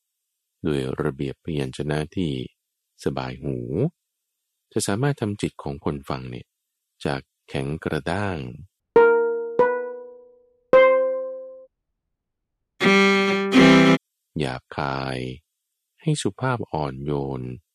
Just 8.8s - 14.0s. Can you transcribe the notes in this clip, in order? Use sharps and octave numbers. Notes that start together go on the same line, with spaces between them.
A#4
B4
C5
G3
E3 G3 C4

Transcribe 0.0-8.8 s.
ด้วยระเบียบพยัญชนะที่สบายหูจะสามารถทำจิตของคนฟังเนี่ยจากแข็งกระด้าง